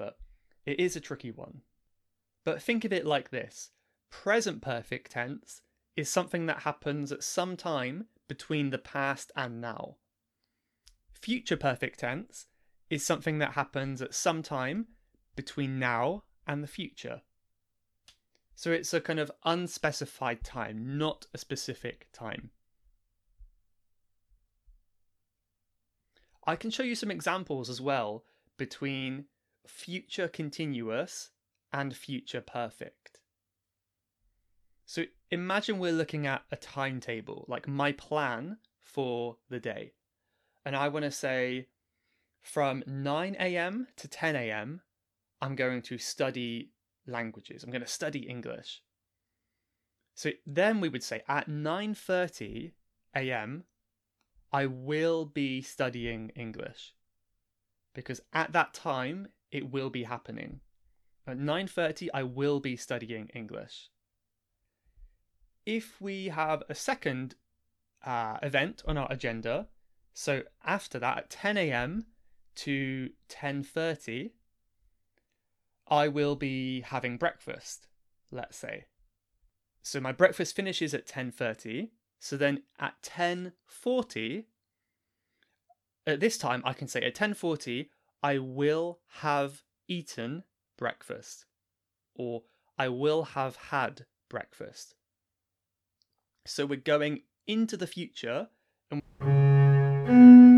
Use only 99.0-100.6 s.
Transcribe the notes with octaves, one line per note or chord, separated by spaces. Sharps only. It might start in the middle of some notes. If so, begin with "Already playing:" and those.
C#3
B3